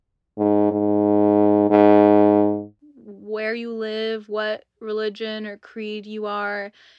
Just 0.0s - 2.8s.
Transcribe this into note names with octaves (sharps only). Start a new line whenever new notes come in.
G#2
G#2
G#2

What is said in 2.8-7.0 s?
where you live, what religion or creed you are,